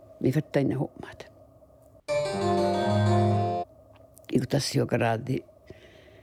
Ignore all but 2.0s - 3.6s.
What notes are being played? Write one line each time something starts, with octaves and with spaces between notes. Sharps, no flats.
D3 D5
G4
G2
F4
F3 D4
D#4
G#2
D#4
C3 F4
F2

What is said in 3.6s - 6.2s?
Iku tässä joka raadi